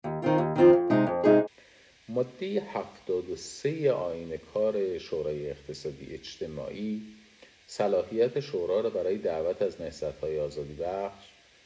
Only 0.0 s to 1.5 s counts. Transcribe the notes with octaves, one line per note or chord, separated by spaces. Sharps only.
D#2
D#3 C4 F4
D#2
D#3 C4 F4
F2
C3 G#3 D#4 G#4
F2
C3 G#3 D#4 G#4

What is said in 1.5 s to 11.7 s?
ماده 73 آین کار شورای اقتصادی اجتماعی صلاحیت شورا را برای دعوت از نهضت های آزادی بخش